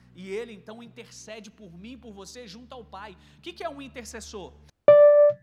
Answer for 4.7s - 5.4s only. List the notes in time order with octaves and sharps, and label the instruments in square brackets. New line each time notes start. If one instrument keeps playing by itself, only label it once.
[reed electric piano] D5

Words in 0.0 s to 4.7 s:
E ele então intercede por mim, por você, junto ao Pai. O que, que é um intercessor?